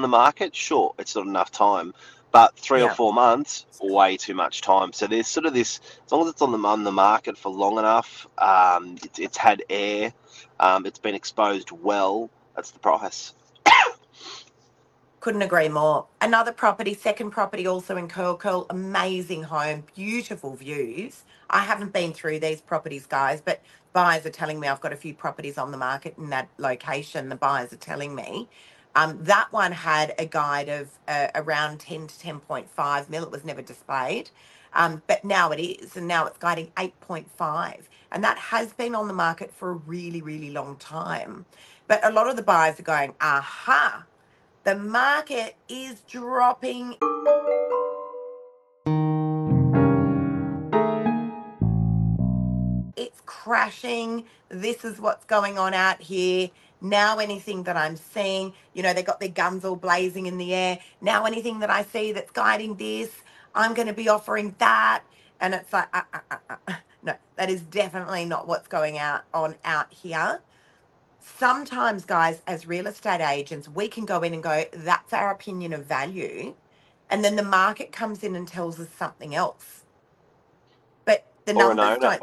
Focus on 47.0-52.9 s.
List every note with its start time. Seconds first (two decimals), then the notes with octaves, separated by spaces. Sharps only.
47.01 D4 D#4 A4 A#4 C#6 D6
47.26 D5 A5 D#6
47.47 B4 F#5
47.70 B4 B5 C6
48.86 D#3
49.47 F1 F#2 C3
49.73 G2 C#4 A#4
50.73 A3 G#4 A#5
51.06 A#3 G#5
51.61 A1
52.19 B1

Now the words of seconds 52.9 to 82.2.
it's crashing. This is what's going on out here. Now, anything that I'm seeing, you know, they got their guns all blazing in the air. Now, anything that I see that's guiding this, I'm going to be offering that. And it's like, uh, uh, uh, uh, no, that is definitely not what's going out on out here. Sometimes, guys, as real estate agents, we can go in and go, that's our opinion of value. And then the market comes in and tells us something else. But the or an numbers owner, don't